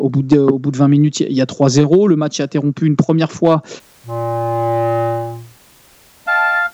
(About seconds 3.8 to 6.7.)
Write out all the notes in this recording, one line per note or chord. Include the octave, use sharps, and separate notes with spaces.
A#2
D#5 F5 G5 A5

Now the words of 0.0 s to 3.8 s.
Au bout de au bout de 20 minutes, il y a 3-0. Le match est interrompu une première fois